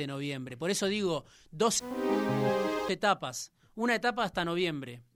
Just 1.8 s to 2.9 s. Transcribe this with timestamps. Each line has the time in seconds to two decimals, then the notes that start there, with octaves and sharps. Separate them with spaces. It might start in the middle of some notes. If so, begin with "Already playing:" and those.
Already playing: B3
1.91 C4 D#4 G4
2.09 G#3
2.28 C3 G#4 C5
2.47 G3
2.64 D#4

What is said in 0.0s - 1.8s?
de noviembre. Por eso digo, dos